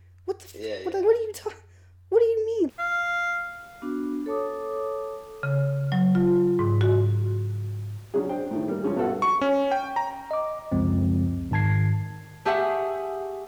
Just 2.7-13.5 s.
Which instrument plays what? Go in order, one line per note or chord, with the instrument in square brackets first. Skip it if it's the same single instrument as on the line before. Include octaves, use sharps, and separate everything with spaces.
[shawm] F5
[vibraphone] B3 D4 F#4
A4 C#5 A5 D6 D#6
[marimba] C#3
F#3
F4
G#2
F#4
[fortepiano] C#3 F#3 C#4 D4 G#4
D4 C5 G5
A2 D#3
G3 A#3
C#2 F3 C#4 G#4
G2 B2 F#4 A4 F#5
[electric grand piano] C#6
C#4
G5
A#5
[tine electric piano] D#5 D6
C#2 F#2 C#3 F3 G#3 C4
G#2 D#3 A5 G#6 C7
[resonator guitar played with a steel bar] A3 G4 G#4 E5 F#5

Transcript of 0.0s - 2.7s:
what the yeah, what, yeah. what are you talking What do you mean?